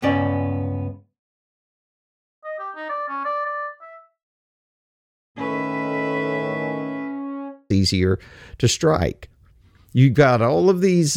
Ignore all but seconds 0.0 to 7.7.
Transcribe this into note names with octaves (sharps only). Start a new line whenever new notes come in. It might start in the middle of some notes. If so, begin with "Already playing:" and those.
C#2 G2 B3 C#4 D5
D#5
G4
D#4
D5
C#4
D5
D5
E5
A2 D#3 C#4 B4 E5